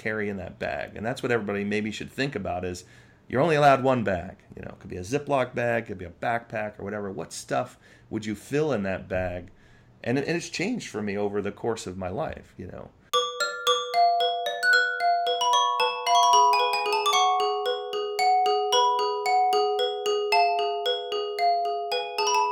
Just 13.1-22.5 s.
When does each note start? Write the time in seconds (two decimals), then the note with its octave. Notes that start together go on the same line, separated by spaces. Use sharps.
13.13 B4 D6
13.40 D5 F6
13.67 B4 D6
13.94 F5
14.20 B4
14.46 D5
14.63 F#6
14.73 B4 F6
15.00 F5
15.27 B4
15.41 B5
15.53 D5 C#6
15.80 B4 A5
16.07 F5 B5
16.15 C#6
16.23 B5
16.33 G#4 B5
16.53 G#5
16.60 B4
16.73 G#5
16.86 G#4
16.93 A5
17.06 D6
17.13 F#5 C#6
17.40 G#4
17.66 B4
17.93 G#4
18.19 F#5
18.46 G#4
18.73 B4 B5
18.99 G#4
19.26 F#5
19.53 G#4
19.79 B4
20.06 G#4
20.32 F5 A5
20.59 G#4
20.86 B4
21.12 G#4
21.39 F5
21.65 G#4
21.92 B4 G#5
22.18 G#4 A5
22.27 B5
22.35 A5